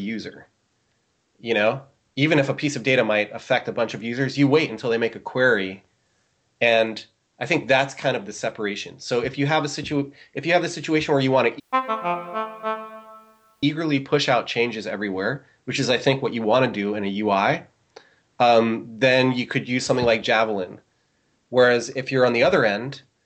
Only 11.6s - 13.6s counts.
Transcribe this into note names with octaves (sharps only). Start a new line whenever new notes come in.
C4
A3
F3
A3
A3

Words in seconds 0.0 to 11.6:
user. You know, even if a piece of data might affect a bunch of users, you wait until they make a query and I think that's kind of the separation. So if you have a situ if you have the situation where you want to